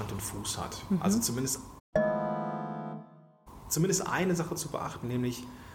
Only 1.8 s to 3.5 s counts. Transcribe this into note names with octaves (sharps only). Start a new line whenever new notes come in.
D#3 F3 G#3 A3 B3 E4 D#5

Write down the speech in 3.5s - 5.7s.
zumindest eine Sache zu beachten, nämlich